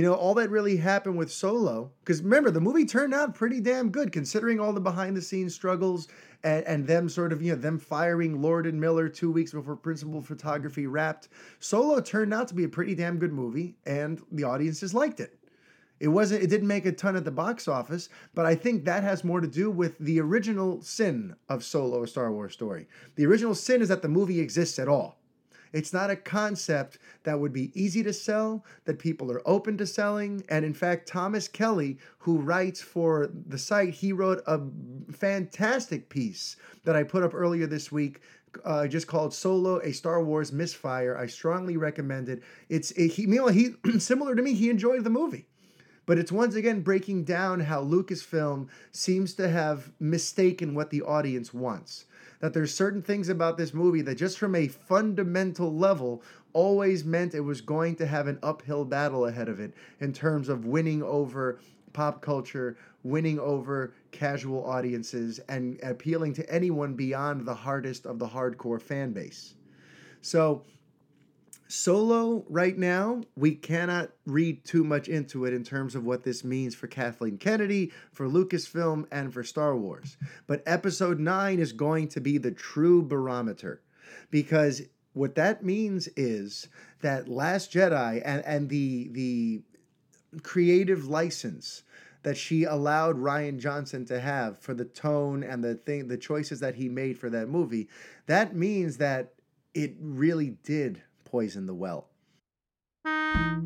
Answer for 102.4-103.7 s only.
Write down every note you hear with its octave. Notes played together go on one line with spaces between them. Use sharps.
D#4
E3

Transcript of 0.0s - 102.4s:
know, all that really happened with Solo, because remember, the movie turned out pretty damn good considering all the behind the scenes struggles and, and them sort of, you know, them firing Lord and Miller two weeks before principal photography wrapped. Solo turned out to be a pretty damn good movie, and the audiences liked it. It wasn't it didn't make a ton at the box office, but I think that has more to do with the original sin of Solo a Star Wars story. The original sin is that the movie exists at all. It's not a concept that would be easy to sell, that people are open to selling. And in fact, Thomas Kelly, who writes for the site, he wrote a fantastic piece that I put up earlier this week uh, just called Solo: A Star Wars Misfire. I strongly recommend it. It's it, he, he similar to me. He enjoyed the movie. But it's once again breaking down how Lucasfilm seems to have mistaken what the audience wants. That there's certain things about this movie that just from a fundamental level always meant it was going to have an uphill battle ahead of it in terms of winning over pop culture, winning over casual audiences, and appealing to anyone beyond the hardest of the hardcore fan base. So Solo, right now, we cannot read too much into it in terms of what this means for Kathleen Kennedy, for Lucasfilm, and for Star Wars. But episode 9 is going to be the true barometer because what that means is that Last Jedi and, and the, the creative license that she allowed Rian Johnson to have for the tone and the thing the choices that he made for that movie that means that it really did poison the well.